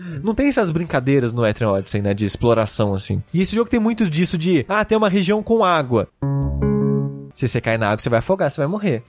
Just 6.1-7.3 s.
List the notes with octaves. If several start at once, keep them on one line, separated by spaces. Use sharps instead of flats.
C#3
C#2
C#3 G#3
C#3